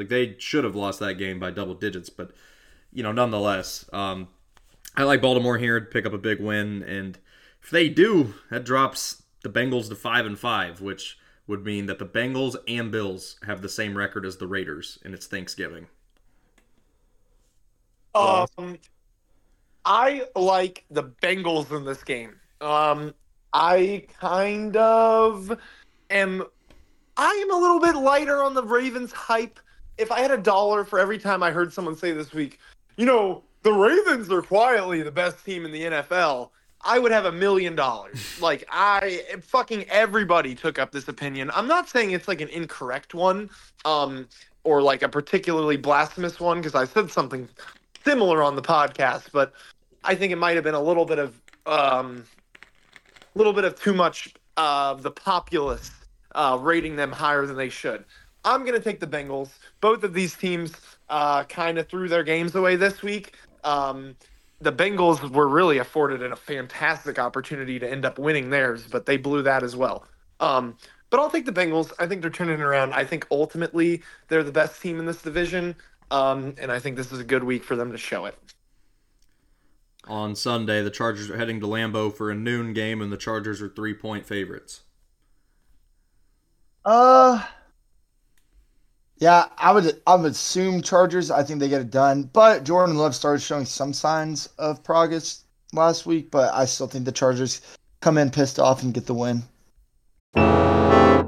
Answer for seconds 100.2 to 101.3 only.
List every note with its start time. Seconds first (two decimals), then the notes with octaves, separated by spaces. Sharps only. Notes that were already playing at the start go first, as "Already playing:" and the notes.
100.36 F1 A2 C#3 E3 E7
100.89 A3 C4 D4 G4